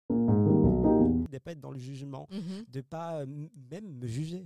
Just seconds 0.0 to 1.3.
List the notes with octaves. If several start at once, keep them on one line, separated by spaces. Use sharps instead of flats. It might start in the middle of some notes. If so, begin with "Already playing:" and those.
A#2 A#3
G#2
D#3 G3 A#3
B1
A#2 A#3 D#4 G4
E2